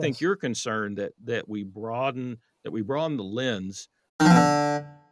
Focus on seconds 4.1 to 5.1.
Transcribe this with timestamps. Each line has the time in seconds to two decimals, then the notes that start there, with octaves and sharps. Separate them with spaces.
4.20 D#3
4.25 F3
4.31 B2
4.36 D3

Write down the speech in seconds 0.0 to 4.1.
think you're concerned that that we broaden that we broaden the lens